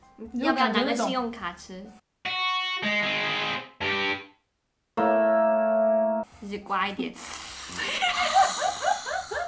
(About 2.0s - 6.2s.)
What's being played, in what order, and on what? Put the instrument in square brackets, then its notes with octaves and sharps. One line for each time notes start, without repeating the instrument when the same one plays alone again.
[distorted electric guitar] F#4
G#3
G#3 C4
G2 G4
[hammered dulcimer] A2 A#3 E5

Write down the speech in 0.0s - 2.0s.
你要不要拿个信用卡吃？